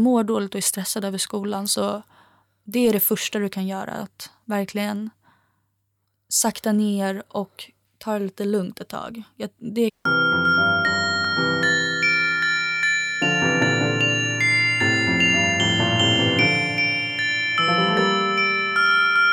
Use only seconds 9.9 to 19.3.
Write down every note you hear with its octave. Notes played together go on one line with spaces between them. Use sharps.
C3 E3 F6
F2
F6
G2
G2 A#6
F6
C3 E3
A6
D7
A6
A6
D3 F3 F7
C3 E3
A#2 D3 A6
A#2 D3
F7
C7
A2 C3 A6
F2 A2
F7
G2
F2 A2 G7
G2 A#2
A2 C3 G7
C3 E3
D3 F3 D7
D7
A6
E3 E6
F3
G3
A3
G3 A#3 A6
D7
F6
F6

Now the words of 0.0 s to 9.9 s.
mår dåligt och är stressad över skolan så det är det första du kan göra. Att verkligen sakta ner och ta det lite lugnt ett tag. Det